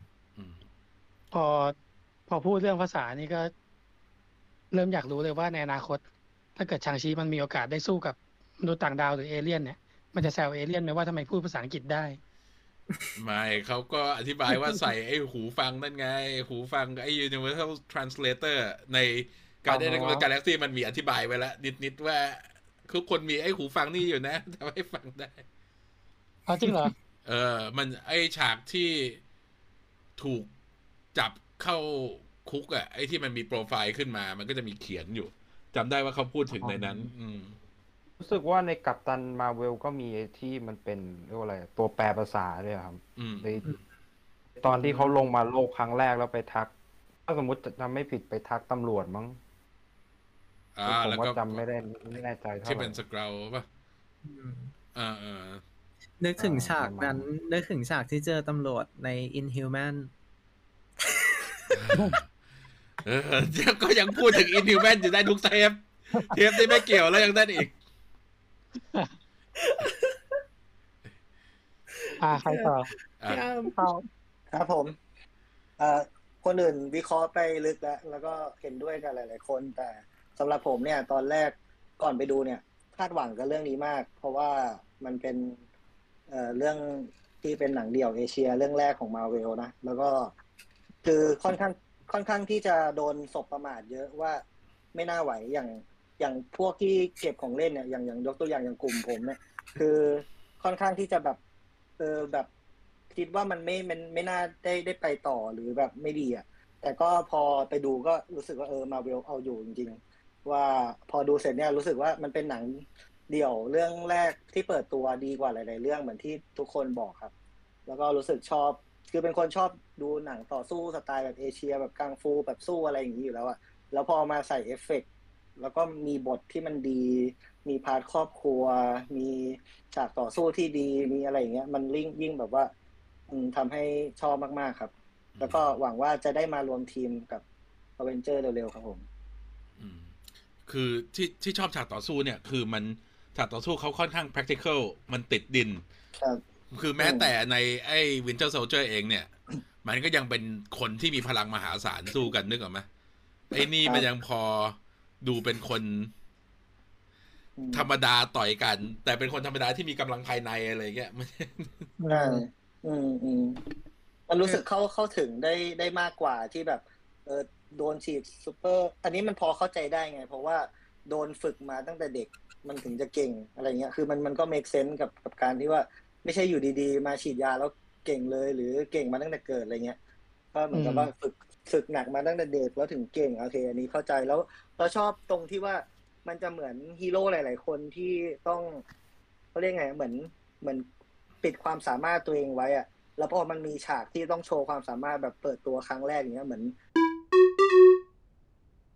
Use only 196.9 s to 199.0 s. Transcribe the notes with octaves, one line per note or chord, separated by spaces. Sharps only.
E4
F#4
G4
F#4